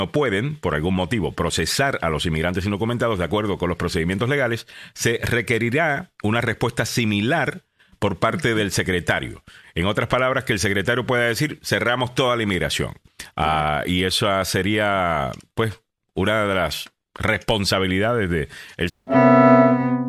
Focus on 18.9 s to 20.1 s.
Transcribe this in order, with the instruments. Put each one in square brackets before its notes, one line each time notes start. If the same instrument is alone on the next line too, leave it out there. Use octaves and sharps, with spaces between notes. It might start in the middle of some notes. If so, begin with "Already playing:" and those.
[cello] C3 B3 [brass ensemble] C#4 A#4 E5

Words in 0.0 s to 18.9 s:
no pueden, por algún motivo, procesar a los inmigrantes indocumentados de acuerdo con los procedimientos legales, se requerirá una respuesta similar por parte del secretario. En otras palabras, que el secretario pueda decir, cerramos toda la inmigración. Ah, y eso sería, pues, una de las responsabilidades del